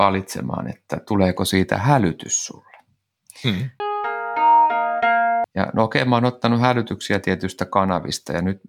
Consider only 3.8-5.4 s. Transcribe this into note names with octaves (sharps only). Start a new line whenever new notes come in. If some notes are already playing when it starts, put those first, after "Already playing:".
Already playing: G#4
A#3
D#4
A#3
A#3